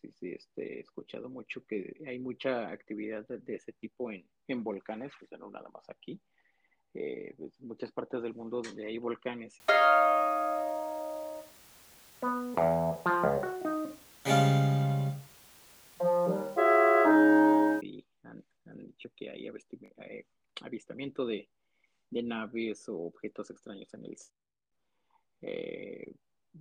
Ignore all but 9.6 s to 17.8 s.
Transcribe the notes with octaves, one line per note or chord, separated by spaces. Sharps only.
D#4 C#5 D#5 F5
B3
E2
F3
C#2
F#4
D#4
C#3 F3 G3 G#3 C#4 F4
F3
D#2 G3
F4 F#4 G#4 C#5 E5
C#3 G#3 D#4